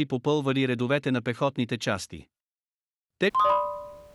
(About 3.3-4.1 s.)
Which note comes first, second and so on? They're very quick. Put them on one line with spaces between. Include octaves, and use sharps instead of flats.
C6 D#6 D5 B5